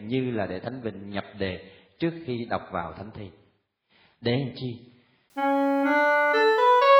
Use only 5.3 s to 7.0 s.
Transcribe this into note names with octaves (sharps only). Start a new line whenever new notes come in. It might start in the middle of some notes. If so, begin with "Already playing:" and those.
C#4
D4
A4
B4
C#5